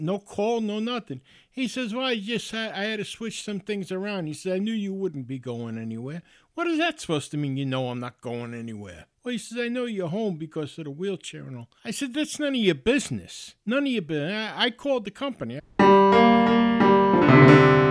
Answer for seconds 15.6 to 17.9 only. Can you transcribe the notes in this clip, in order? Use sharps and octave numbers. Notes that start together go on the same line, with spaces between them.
G3
A#3
A#3
G3
F3
D3
C3
D3
C3
D3